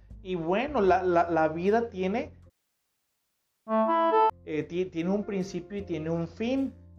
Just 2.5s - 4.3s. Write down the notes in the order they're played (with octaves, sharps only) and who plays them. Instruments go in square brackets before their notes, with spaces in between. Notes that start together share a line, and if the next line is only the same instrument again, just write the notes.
[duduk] A3
E4
A4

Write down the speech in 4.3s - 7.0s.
eh, tiene un principio y tiene un fin,